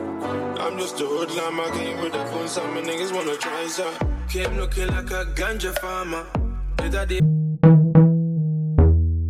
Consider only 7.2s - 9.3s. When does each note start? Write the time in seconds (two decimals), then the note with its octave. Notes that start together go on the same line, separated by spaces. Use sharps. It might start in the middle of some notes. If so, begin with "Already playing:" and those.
Already playing: D#3
7.63 E3
7.74 D#3
7.83 E3
7.95 E3
8.36 D#3
8.78 E2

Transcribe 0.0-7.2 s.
I'm just a hoodlum, I came with a phone, some niggas wanna try some. Came looking like a ganja farmer. Better they